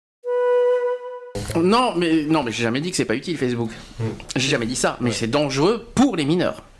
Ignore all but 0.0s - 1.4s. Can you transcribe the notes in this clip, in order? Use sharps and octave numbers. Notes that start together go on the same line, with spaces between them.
B4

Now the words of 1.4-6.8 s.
Donc. non, mais non, mais j'ai jamais dit que c'est pas utile Facebook. J'ai jamais dit ça. Mais c'est dangereux pour les mineurs.